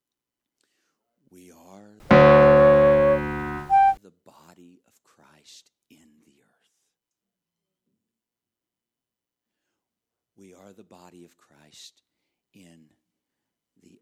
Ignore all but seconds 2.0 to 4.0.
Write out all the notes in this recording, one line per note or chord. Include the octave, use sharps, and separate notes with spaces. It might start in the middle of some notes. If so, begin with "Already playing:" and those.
D2 C#5
G5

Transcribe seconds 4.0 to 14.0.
the body of Christ in the earth. We are the body of Christ in the